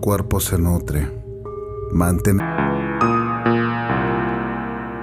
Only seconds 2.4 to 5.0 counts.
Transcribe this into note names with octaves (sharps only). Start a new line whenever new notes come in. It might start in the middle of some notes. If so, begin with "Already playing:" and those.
Already playing: C#2 E3
C#2
A#2 D#6
A#2
C2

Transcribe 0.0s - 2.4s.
cuerpo se nutre. Mantén